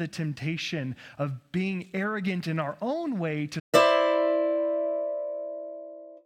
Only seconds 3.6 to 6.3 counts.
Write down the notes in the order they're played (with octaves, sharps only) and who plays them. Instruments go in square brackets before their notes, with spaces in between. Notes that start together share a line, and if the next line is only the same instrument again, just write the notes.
[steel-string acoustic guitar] E4 C5 D5 E5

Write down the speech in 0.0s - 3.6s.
the temptation of being arrogant in our own way to